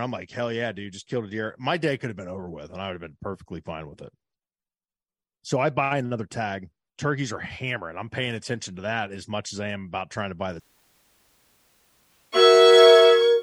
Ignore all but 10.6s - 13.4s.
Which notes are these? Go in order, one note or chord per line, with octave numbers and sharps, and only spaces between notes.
F#4 A#4 E5 C#6 G#6